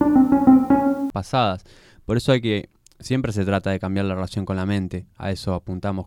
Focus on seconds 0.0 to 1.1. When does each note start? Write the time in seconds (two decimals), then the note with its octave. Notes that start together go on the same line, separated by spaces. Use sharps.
0.01 D4
0.16 C4
0.32 C#4
0.47 C4
0.70 C#4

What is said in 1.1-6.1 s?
pasadas. Por eso hay que, siempre se trata de cambiar la relación con la mente, a eso apuntamos